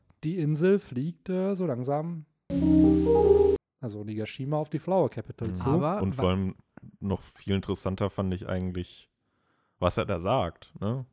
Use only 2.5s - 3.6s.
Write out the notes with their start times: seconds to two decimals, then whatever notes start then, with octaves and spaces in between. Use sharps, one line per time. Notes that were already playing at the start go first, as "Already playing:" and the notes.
Already playing: D#2 C#3 F3 C4 C#4
2.62 D#4
2.84 G4
3.06 A#4
3.15 G#4
3.25 G4
3.35 G#4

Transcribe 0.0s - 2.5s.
die Insel fliegt äh, so langsam,